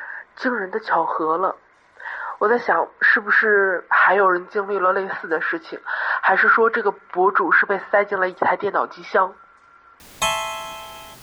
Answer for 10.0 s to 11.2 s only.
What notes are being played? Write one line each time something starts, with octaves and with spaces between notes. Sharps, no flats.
E5 G#5 A5 C6 C#6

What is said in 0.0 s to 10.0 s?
惊人的巧合了。我在想，是不是还有人经历了类似的事情，还是说这个博主是被塞进了一台电脑机箱？